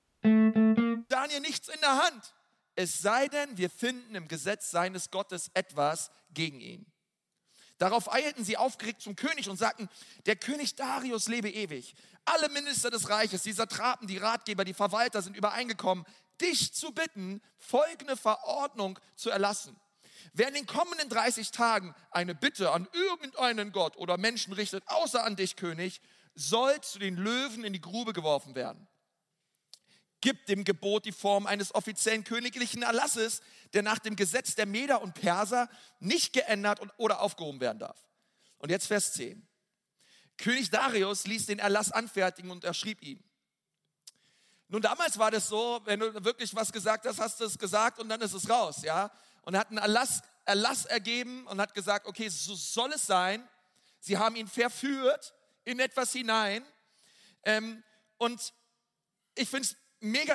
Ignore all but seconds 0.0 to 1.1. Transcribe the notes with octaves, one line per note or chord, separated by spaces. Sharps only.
A3
A3
A#3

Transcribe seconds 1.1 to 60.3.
Daniel nichts in der Hand es sei denn, wir finden im Gesetz seines Gottes etwas gegen ihn. Darauf eilten sie aufgeregt zum König und sagten, der König Darius lebe ewig. Alle Minister des Reiches, die Satrapen, die Ratgeber, die Verwalter sind übereingekommen, dich zu bitten, folgende Verordnung zu erlassen. Wer in den kommenden 30 Tagen eine Bitte an irgendeinen Gott oder Menschen richtet, außer an dich, König, soll zu den Löwen in die Grube geworfen werden gibt dem Gebot die Form eines offiziellen königlichen Erlasses, der nach dem Gesetz der Meder und Perser nicht geändert oder aufgehoben werden darf. Und jetzt Vers 10. König Darius ließ den Erlass anfertigen und er schrieb ihm, Nun, damals war das so, wenn du wirklich was gesagt hast, hast du es gesagt und dann ist es raus, ja. Und er hat einen Erlass, Erlass ergeben und hat gesagt, okay, so soll es sein. Sie haben ihn verführt in etwas hinein. Ähm, und ich finde es mega